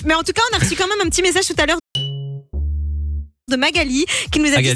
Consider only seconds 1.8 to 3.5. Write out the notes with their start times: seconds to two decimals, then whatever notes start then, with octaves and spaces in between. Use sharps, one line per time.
1.95 C#3 F#7
2.53 D2